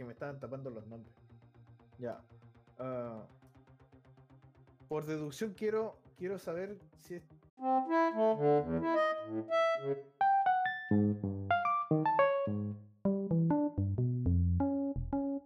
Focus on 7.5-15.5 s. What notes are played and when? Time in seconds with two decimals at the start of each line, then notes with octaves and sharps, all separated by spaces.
7.60 C4
7.88 E4
8.13 A3
8.34 D3
8.59 E2
8.79 E4
8.94 D#5
9.20 A2
9.51 E5
9.79 C#3
10.21 G5
10.46 F#5
10.66 A6
10.91 G#2
11.24 G2
11.51 F5
11.65 D6
11.91 D#3
12.06 A5
12.19 C#5
12.47 G#2
13.05 G3
13.31 E3
13.50 D4
13.78 G2
13.98 B2
14.26 F2
14.60 C#4
14.96 E1
15.13 C#4